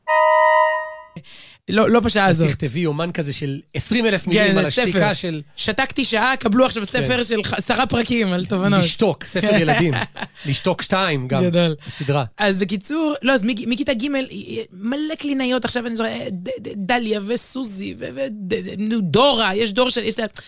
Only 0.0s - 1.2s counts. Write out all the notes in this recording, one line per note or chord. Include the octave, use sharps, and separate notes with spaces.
D#5 A#5 B5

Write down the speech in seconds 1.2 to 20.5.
לא בשעה אז הזאת. תכתבי יומן כזה של 20 אלף כן, מילים זה על השתיקה ספר. של שתקתי שעה, קבלו עכשיו ספר של ח- עשרה פרקים על תובנות. לשתוק, ספר ילדים. לשתוק שתיים גם, גדול. בסדרה. אז בקיצור, לא, אז מכיתה ג' מלא קלינאיות, עכשיו אני זוכר, ד- דליה וסוזי ודורה, יש דור של, יש לה,